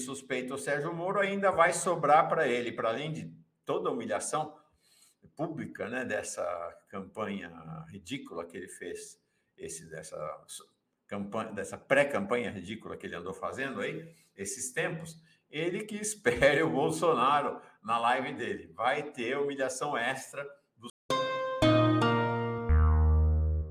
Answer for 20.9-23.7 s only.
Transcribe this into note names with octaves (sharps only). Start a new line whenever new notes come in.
C5
A#2 D#4
A#3
D#2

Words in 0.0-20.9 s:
suspeito Sérgio Moro, ainda vai sobrar para ele, para além de toda a humilhação pública né, dessa campanha ridícula que ele fez, esse, dessa, campanha, dessa pré-campanha ridícula que ele andou fazendo aí, esses tempos, ele que espere o Bolsonaro na live dele. Vai ter humilhação extra do